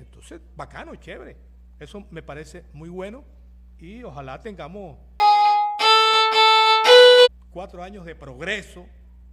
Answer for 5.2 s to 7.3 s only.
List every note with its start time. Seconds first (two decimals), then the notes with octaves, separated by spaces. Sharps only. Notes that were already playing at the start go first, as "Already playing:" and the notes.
Already playing: G#4
5.79 A4
6.32 A4
6.85 B4